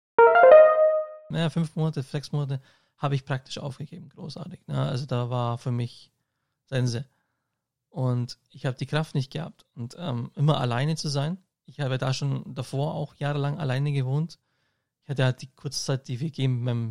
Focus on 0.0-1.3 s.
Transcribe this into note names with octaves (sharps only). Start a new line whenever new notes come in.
A#4
E5
F5
C5
D#5